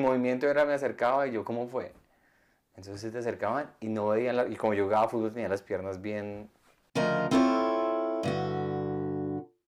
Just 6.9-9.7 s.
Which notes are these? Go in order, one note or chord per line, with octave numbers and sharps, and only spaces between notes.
D2 C#3 F3 A#4 D#5
C4 E4 F4 A4 A#4 C#5
G2 D3 F#4